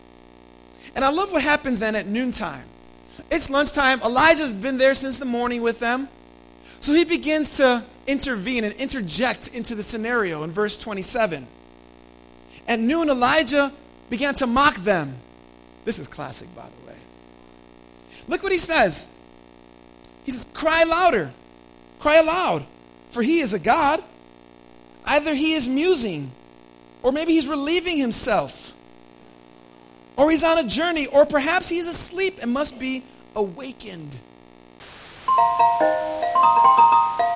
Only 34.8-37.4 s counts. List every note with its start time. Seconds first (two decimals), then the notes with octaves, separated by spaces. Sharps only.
35.28 C6
35.38 F5 A#5
35.59 F5 A#5
35.80 D#4 C5 D#5 G5
36.22 F5
36.35 C6
36.43 A#5 D#6
36.56 A#5
36.64 G5 C6
36.78 A#5 D#6
36.92 A#5 D#6
37.19 F5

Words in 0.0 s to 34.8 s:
And I love what happens then at noontime. It's lunchtime. Elijah's been there since the morning with them. So he begins to intervene and interject into the scenario in verse 27. At noon, Elijah began to mock them. This is classic, by the way. Look what he says. He says, Cry louder, cry aloud, for he is a God. Either he is musing, or maybe he's relieving himself, or he's on a journey, or perhaps he's asleep and must be awakened.